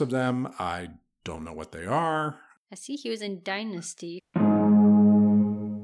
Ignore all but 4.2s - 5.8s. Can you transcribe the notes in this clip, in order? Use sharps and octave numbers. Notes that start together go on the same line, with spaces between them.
F2 G#2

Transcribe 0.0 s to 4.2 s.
of them I don't know what they are. I see he was in Dynasty